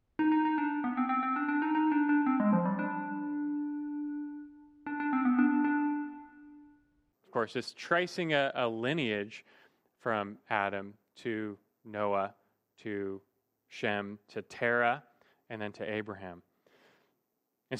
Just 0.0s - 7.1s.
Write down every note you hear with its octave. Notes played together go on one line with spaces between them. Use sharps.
D#4
D#4
D#4
D4
B3
C4
C4
C4
D4
D4
D#4
D#4
D4
D4
C4
G#3
F3
G3
D4
D4
D4
C4
B3
D4
D4